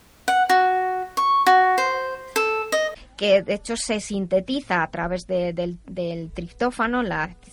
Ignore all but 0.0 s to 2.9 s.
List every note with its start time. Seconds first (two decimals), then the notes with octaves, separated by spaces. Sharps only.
0.28 F#5
0.49 F#4
1.17 C#6
1.47 F#4
1.78 C5
2.36 A4
2.72 D#5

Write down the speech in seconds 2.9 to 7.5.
que de hecho se sintetiza a través del, del triptófano, la